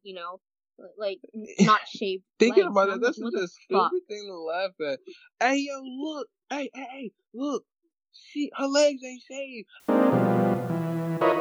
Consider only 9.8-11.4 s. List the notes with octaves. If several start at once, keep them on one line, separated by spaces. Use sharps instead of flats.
G#3 A#3 C4 D4 D#4
B2 F3 G3
E3
E4 F4 A#4 B4 C#5 D#5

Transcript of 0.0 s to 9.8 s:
you know, like, not shaved Thinking about it, that's such a stupid thing to laugh at. Hey, yo, look. Hey, hey, hey, look. She, her legs ain't shaved.